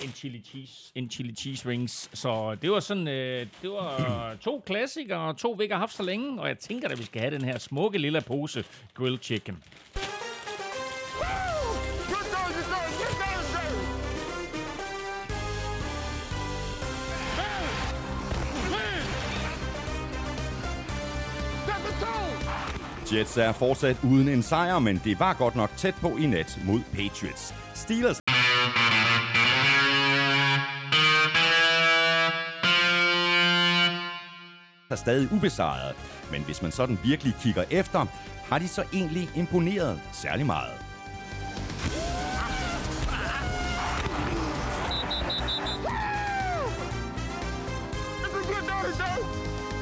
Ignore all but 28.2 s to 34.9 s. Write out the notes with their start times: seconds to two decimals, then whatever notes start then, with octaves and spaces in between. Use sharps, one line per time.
28.28 C3
28.34 B2
28.77 A#2
28.91 A2
29.05 A#2
29.35 A#2
29.45 B2
29.53 C3
29.63 C#3
30.93 D#3
31.35 E3
32.64 F3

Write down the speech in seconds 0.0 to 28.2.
en chili cheese, en chili cheese rings. Så det var sådan, øh, det var to klassikere, to vi ikke har haft så længe. Og jeg tænker at vi skal have den her smukke lille pose grilled chicken. Jets er fortsat uden en sejr, men det var godt nok tæt på i nat mod Patriots. Steelers